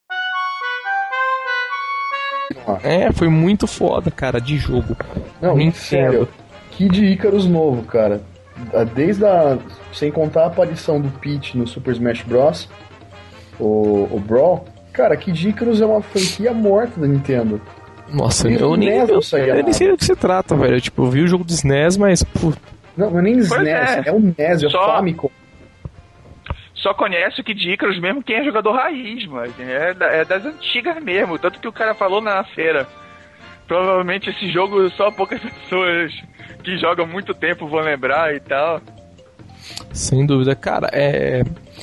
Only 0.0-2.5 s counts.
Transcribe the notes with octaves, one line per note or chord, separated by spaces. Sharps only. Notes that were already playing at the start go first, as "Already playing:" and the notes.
F#5
C#6
B4
G5
C5
B4
C#6
C#5
C#5